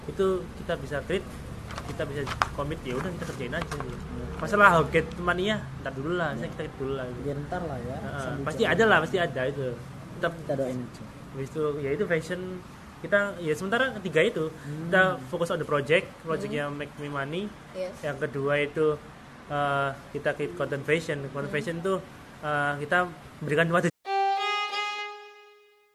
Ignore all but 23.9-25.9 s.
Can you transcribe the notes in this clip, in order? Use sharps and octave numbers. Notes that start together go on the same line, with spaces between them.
G4
G#4
G#4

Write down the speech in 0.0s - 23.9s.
Itu kita bisa create, kita bisa komit ya udah kita kerjain aja. Gitu. Masalah Hoget mania, ntar dulu lah, saya kita dulu lah. Gitu. Ya ntar lah ya. Sambil pasti ada lah, pasti ada itu. Tetap Kita doain aja. habis itu ya itu fashion kita ya sementara ketiga itu Hmm. kita fokus on the project project yang make me money Yes. yang kedua itu uh, kita create content fashion content fashion itu uh, kita berikan wadah